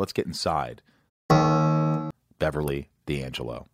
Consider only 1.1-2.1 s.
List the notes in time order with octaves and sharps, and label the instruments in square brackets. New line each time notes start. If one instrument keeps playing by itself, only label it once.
[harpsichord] D#2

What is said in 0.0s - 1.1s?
Let's get inside